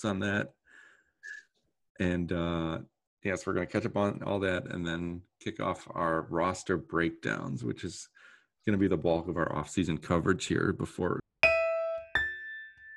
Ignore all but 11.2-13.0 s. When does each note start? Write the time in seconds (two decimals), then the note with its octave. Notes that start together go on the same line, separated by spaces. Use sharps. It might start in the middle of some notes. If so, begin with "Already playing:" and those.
11.43 E5 D#7
12.15 A6